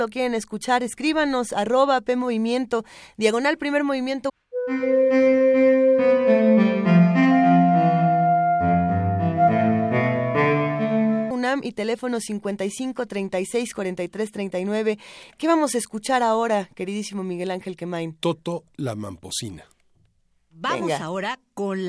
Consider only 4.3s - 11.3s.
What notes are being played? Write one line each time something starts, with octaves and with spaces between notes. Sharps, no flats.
B4
C4
C5
C4
C4
B3
A3
G3
F3 E5
C4
F5
F3
E3
F2
G2
E3
F5
A2 E5
B2
D3
A3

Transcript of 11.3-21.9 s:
UNAM y teléfono 55 36 43 39. ¿Qué vamos a escuchar ahora, queridísimo Miguel Ángel Quemain? Toto la Mamposina. Vamos ahora con